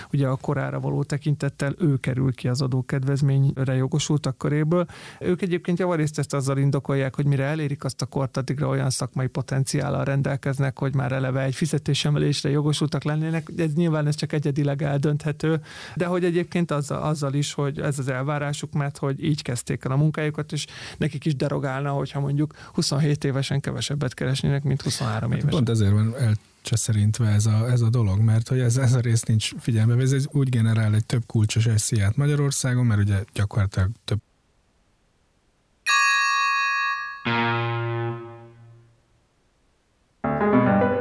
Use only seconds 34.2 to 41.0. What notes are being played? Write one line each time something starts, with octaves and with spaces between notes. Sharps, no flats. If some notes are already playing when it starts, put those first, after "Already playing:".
C#6 D6 G#6 A#6 D#7
A#2
D2
G#3
B2
G2
B4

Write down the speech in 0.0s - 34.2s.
ugye a korára való tekintettel ő kerül ki az adókedvezményre jogosultak köréből. Ők egyébként javarészt ezt azzal indokolják, hogy mire elérik azt a kort, addigra olyan szakmai potenciállal rendelkeznek, hogy már eleve egy fizetésemelésre jogosultak lennének. Ez nyilván ez csak egyedileg eldönthető, de hogy egyébként azzal, azzal is, hogy ez az elvárásuk, mert hogy így kezdték el a munkájukat, és nekik is derogálna, hogyha mondjuk 27 évesen kevesebbet keresnének, mint 23 hát évesen. Pont ezért van el szerintve ez a, ez a dolog, mert hogy ez, ez a rész nincs figyelembe, ez úgy generál egy több kulcsos SZIA-t Magyarországon, mert ugye gyakorlatilag több